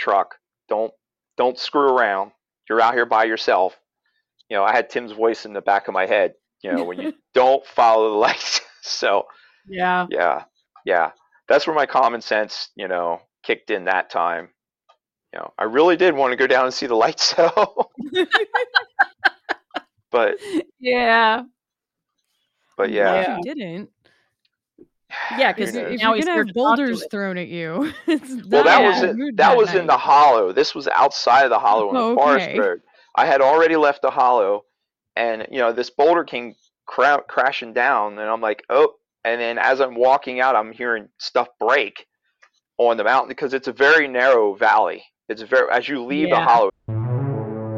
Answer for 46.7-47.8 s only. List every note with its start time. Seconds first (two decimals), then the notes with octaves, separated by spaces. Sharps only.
46.88 A2
47.03 B2
47.18 C#3
47.33 A2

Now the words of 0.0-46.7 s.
truck. Don't don't screw around. You're out here by yourself. You know, I had Tim's voice in the back of my head. You know, when you don't follow the lights. so Yeah. yeah, yeah, that's where my common sense, you know, kicked in that time. You know, I really did want to go down and see the lights though, but yeah. but yeah, Yeah. You didn't. Yeah, who because knows? If now you're he's gonna have to talk to boulders thrown at you, it's Well, that in was the in, that was in the hollow. This was outside of the hollow in the Oh, forest okay. road. I had already left the hollow, and you know this boulder came cra- crashing down, and I'm like, oh. And then as I'm walking out, I'm hearing stuff break on the mountain because it's a very narrow valley. It's very as you leave the hollow,